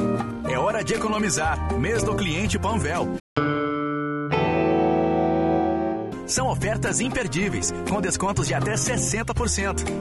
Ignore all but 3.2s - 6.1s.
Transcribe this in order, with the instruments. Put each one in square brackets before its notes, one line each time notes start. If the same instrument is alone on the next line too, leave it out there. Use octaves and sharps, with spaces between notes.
[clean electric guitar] D3
[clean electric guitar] E2 B3 A4 [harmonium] A2 F#3 G4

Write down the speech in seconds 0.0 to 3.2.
É hora de economizar. Mês do cliente Panvel.